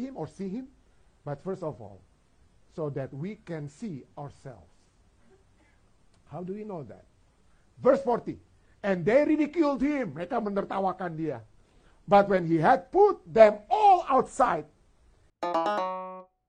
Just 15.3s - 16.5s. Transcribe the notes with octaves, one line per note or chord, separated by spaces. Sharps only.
F3
E3
G#3
F#3